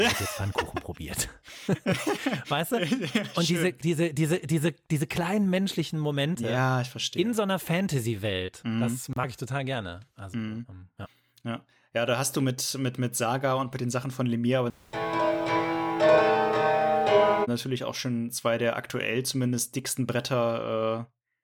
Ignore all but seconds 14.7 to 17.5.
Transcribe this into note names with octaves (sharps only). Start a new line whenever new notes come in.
A2 E3 A3
E4
D#4
A2 E3 A3 E4
D#3 A3 D#4 A4
B4
A4
D#3 A3 D#4
A2 E3 G#3 G#4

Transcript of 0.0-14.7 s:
Der hat jetzt Pfannkuchen probiert. weißt du? Und diese, schön. diese, diese, diese, diese kleinen menschlichen Momente Ja, ich verstehe. in so einer Fantasy-Welt. Mhm. Das mag ich total gerne. Also, ähm, ja. Ja. ja, da hast du mit, mit, mit Saga und mit den Sachen von Lemire aber